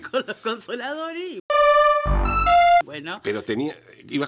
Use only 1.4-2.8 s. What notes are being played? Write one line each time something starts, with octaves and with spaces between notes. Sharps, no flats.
D5
G1
E6
F5